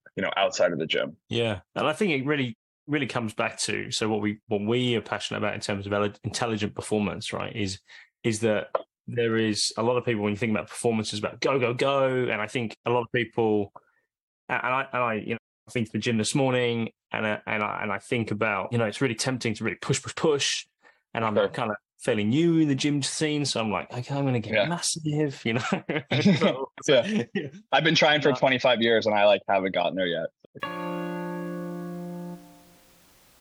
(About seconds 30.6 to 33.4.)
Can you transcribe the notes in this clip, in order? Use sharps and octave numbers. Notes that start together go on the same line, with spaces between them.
F3 D4 C#5